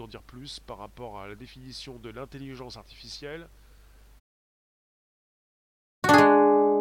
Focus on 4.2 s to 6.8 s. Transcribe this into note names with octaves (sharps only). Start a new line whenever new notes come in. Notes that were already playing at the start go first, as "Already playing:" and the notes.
G#3 D4 F#4 G#4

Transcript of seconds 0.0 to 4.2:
en dire plus par rapport à la définition de l'intelligence artificielle.